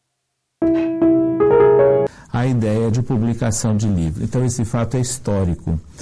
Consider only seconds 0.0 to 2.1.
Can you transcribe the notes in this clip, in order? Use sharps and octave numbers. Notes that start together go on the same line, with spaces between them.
E4
E4
G#4
A#4
G#4
C#5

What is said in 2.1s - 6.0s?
a ideia de publicação de livro. Então esse fato é histórico,